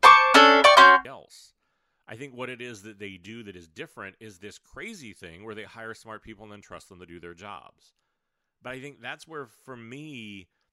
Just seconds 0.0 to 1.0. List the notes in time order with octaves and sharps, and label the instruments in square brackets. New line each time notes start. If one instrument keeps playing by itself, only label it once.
[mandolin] C5 A5 C#6 D6
C#4 D4 A4
D5 G5 C#6
C#4 F#4 C6 G6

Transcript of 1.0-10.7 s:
else. I think what it is that they do that is different is this crazy thing where they hire smart people and then trust them to do their jobs. But I think that's where, for me,